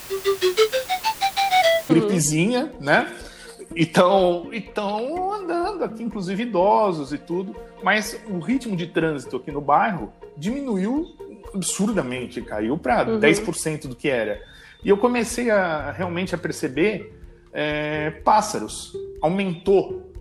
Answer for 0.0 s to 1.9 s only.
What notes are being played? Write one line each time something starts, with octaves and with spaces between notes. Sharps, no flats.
G4
G4
F#4
A4
C5
F#5
A5
G5
G5
F#5
E5